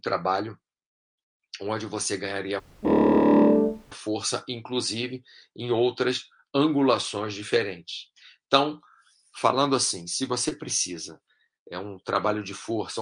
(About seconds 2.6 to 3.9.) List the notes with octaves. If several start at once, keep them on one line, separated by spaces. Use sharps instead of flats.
D1 D#2 G#3
G3 A3 D4